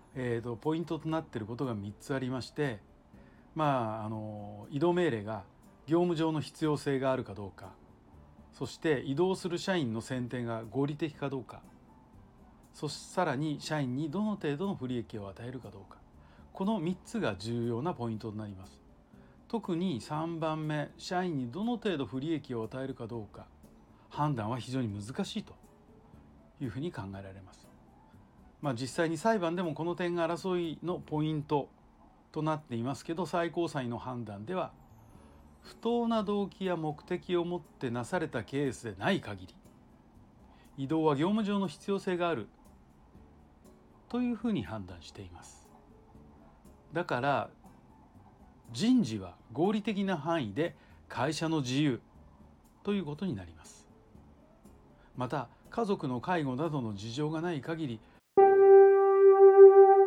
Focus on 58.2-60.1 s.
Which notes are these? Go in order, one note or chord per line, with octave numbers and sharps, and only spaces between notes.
G4